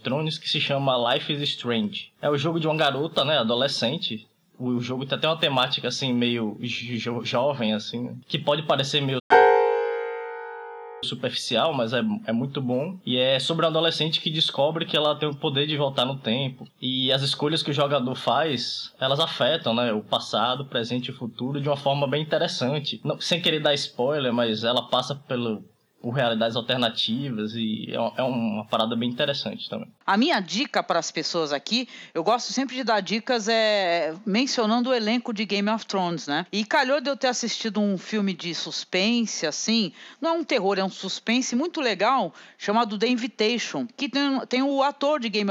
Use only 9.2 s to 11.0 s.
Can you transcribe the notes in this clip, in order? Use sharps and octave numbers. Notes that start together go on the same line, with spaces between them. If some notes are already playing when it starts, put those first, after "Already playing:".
G#4 A#4 C5 F#5 A5 G6